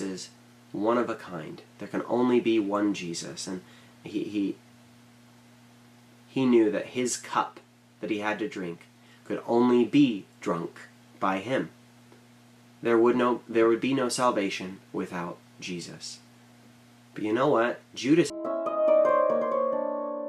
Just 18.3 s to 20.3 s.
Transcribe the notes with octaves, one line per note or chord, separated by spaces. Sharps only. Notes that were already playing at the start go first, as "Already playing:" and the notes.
Already playing: G#3 E4
C#4 E5
D#5
D#4 D5
C5 C#5
A#3 C#5
C5
C#5
D4